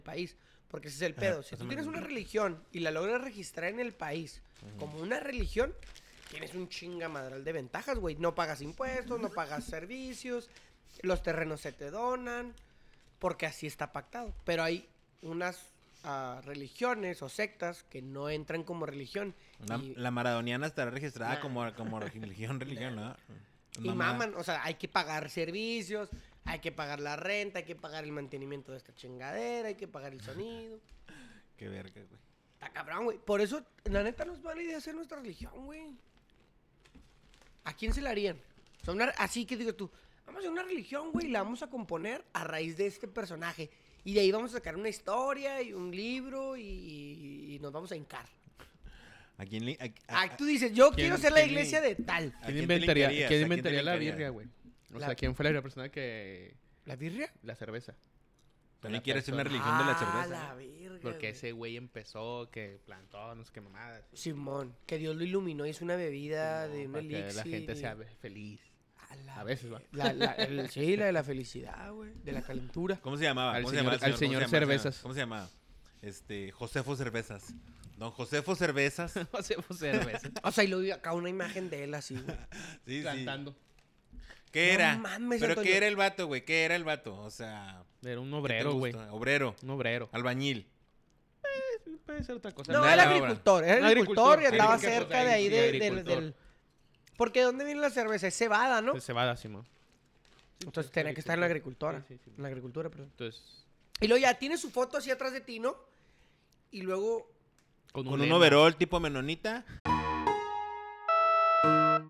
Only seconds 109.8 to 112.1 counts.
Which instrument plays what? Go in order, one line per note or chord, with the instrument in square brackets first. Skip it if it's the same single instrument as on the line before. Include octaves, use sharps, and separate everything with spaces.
[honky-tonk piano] D#2 B5
G#4 A#5
[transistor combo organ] E5
[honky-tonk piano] D#3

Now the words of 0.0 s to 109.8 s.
país. Porque ese es el pedo. Si tú me- tienes una religión y la logras registrar en el país como una religión, tienes un chingamadral de ventajas, güey. No pagas impuestos, no pagas servicios, los terrenos se te donan, porque así está pactado. Pero hay unas ah, religiones o sectas que no entran como religión. La, y, la maradoniana estará registrada Nah. como, como religión, religión, ¿no? y maman, o sea, hay que pagar servicios, hay que pagar la renta, hay que pagar el mantenimiento de esta chingadera, hay que pagar el sonido. Qué verga, güey. Está cabrón, güey. Por eso, la neta, nos vale idea hacer nuestra religión, güey. ¿A quién se la harían? Una- así que digo tú, vamos a hacer una religión, güey, y la vamos a componer a raíz de este personaje. Y de ahí vamos a sacar una historia y un libro y, nos vamos a hincar. ¿A quién le.? a- a- Ah, tú dices, yo ¿quién- quiero ser la le- iglesia de tal. ¿A ¿Quién inventaría? ¿quién ¿A quién te inventaría la birria, güey? O La- sea, ¿quién fue la primera persona que... ¿La birria? La cerveza. También quiere hacer una religión de la Ah, cerveza. la verga, Porque güey. ese güey empezó, que plantó, no sé qué mamadas. Simón, que Dios lo iluminó y es una bebida de un Para que elixir. la gente y- sea feliz. A, veces, va. La, la- el- sí, la de la felicidad, güey. De la calentura. ¿Cómo se llamaba? Al ¿Cómo señor- se llamaba? al ¿Cómo señor se llamaba? Cervezas. ¿Cómo se llamaba? Este, Josefo Cervezas. Don Josefo Cervezas. Hacemos cerveza. O sea, y luego acá una imagen de él así, güey. Sí, sí. Plantando. ¿Qué No era? mames, ¿Pero Antonio. qué era el vato, güey? ¿Qué era el vato? O sea... Era un ¿qué te obrero, güey. Obrero. Un obrero. Albañil. Puede ser otra cosa. No, era agricultor, era agricultor y agricultor, cerca de ahí sí, de- del- Porque ¿de dónde viene la cerveza? Es cebada, ¿no? De cebada, Simón. Entonces tenía que estar en la agricultura. Sí, sí, sí. En la agricultura, perdón. Entonces, Y luego ya tiene su foto así atrás de ti, ¿no? Y luego, con un, Con un overol tipo menonita.